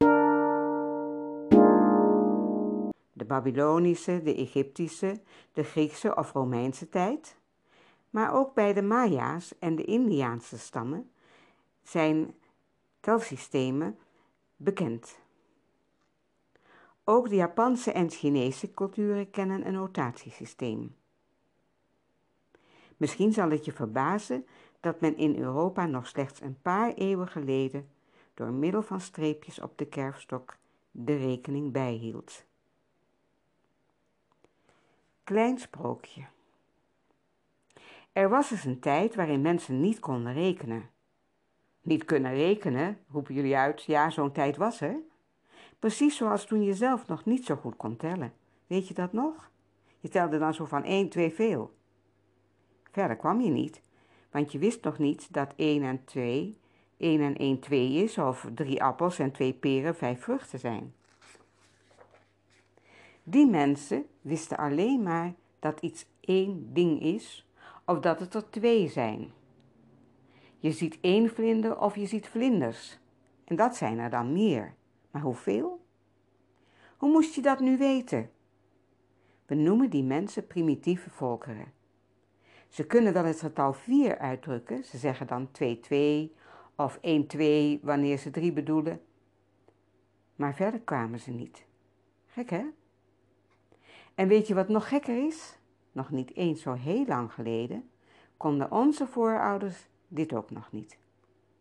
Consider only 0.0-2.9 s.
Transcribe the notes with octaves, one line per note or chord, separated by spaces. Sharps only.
D4 A#4
G#3 A#3 D4 D#4 F4 G#4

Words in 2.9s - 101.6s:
de Babylonische, de Egyptische, de Griekse of Romeinse tijd, maar ook bij de Maya's en de Indiaanse stammen zijn telsystemen bekend. Ook de Japanse en Chinese culturen kennen een notatiesysteem. Misschien zal het je verbazen dat men in Europa nog slechts een paar eeuwen geleden door middel van streepjes op de kerfstok de rekening bijhield. Klein sprookje. Er was eens een tijd waarin mensen niet konden rekenen. Niet kunnen rekenen, roepen jullie uit, ja, zo'n tijd was er. Precies zoals toen je zelf nog niet zo goed kon tellen. Weet je dat nog? Je telde dan zo van 1, 2 veel. Verder kwam je niet, want je wist nog niet dat 1 en 2 1 en 1 2 is, of drie appels en twee peren vijf vruchten zijn. Die mensen wisten alleen maar dat iets één ding is, of dat het er twee zijn. Je ziet één vlinder of je ziet vlinders. En dat zijn er dan meer. Maar hoeveel? Hoe moest je dat nu weten? We noemen die mensen primitieve volkeren. Ze kunnen wel het getal 4 uitdrukken, ze zeggen dan 2-2 of 1-2 wanneer ze 3 bedoelen. Maar verder kwamen ze niet. Gek hè? En weet je wat nog gekker is? Nog niet eens zo heel lang geleden konden onze voorouders dit ook nog niet.